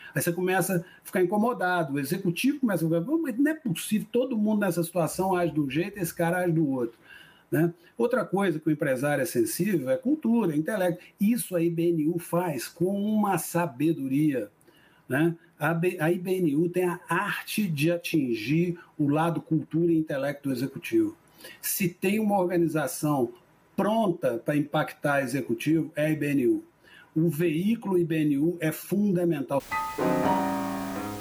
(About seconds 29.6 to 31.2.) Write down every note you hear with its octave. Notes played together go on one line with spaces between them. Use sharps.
A5 D#6 B6
D3 F3 F#3 C4 D#4
A1 G3 F#5 A#5
G#2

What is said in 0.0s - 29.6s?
Aí você começa a ficar incomodado, o executivo começa a ficar, mas não é possível, todo mundo nessa situação age de um jeito, esse cara age do outro. Né? Outra coisa que o empresário é sensível é cultura, intelecto. Isso a IBNU faz com uma sabedoria. Né? A IBNU tem a arte de atingir o lado cultura e intelecto do executivo. Se tem uma organização pronta para impactar executivo, é a IBNU. O veículo IBNU é fundamental.